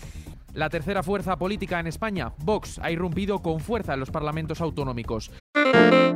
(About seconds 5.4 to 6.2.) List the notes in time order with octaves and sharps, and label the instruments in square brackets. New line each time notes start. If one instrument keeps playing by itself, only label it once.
[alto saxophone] D4
C4
[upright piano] F3 A3 D4 [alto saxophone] A#3
[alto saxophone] C4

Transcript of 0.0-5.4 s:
La tercera fuerza política en España, Vox, ha irrumpido con fuerza en los parlamentos autonómicos.